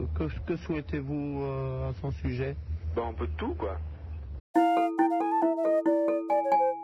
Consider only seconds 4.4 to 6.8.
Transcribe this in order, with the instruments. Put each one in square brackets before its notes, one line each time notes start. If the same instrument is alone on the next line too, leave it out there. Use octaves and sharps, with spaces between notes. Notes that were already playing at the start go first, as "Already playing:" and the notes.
[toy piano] E4 [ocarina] F5
[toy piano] A4
[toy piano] E4 [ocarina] G5
[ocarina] F5
[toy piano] A4 [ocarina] G#5
[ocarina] A5
[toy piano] E4 [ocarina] E5
[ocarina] E5
[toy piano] A4 [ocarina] D#5
[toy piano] E4 [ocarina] D5
[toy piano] A4
[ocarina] D5 [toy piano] G#5
[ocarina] C#5
[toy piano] G#5
[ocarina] C5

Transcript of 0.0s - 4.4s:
que, que souhaitez-vous euh, à son sujet? Bah un peu de tout quoi.